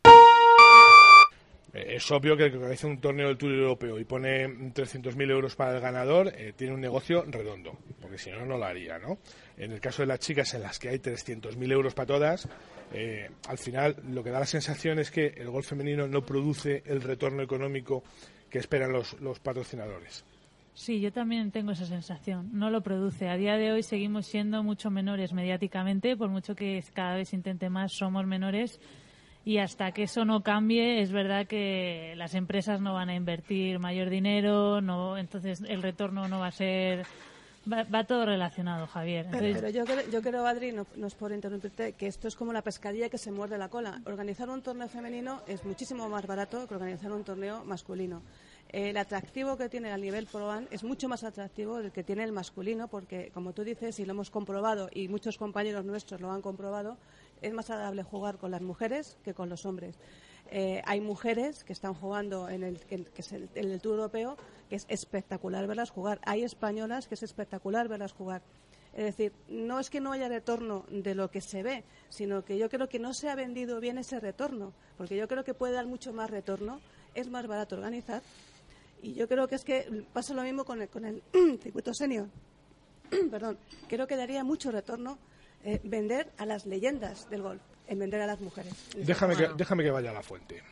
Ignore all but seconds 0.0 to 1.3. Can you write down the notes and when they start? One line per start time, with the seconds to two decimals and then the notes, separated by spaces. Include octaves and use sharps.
0.05 A#4 A#5
0.58 D6